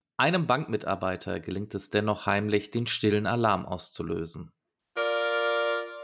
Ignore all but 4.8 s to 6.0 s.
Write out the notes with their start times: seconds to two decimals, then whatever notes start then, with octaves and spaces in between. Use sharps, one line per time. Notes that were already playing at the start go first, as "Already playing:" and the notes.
4.97 F4 A#4 D5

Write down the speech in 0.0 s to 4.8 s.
Einem Bankmitarbeiter gelingt es dennoch heimlich, den stillen Alarm auszulösen.